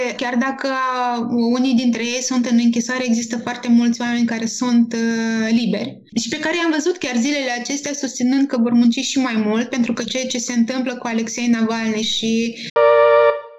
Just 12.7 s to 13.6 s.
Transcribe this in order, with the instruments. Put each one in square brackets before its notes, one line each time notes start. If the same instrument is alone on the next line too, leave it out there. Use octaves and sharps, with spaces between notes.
[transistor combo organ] A#4 D5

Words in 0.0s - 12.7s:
chiar dacă unii dintre ei sunt în închisoare, există foarte mulți oameni care sunt uh, liberi. Și pe care i-am văzut chiar zilele acestea susținând că vor munci și mai mult, pentru că ceea ce se întâmplă cu Alexei Navalny și,